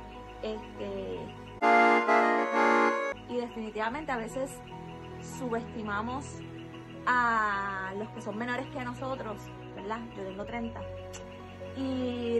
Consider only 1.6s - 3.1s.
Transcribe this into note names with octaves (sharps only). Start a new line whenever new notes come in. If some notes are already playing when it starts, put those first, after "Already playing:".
A#3 D4 F4 G#4 F5
A#3 D4 F4 G#4 E5
D#5
C#5
A#3 D4 F4 G#4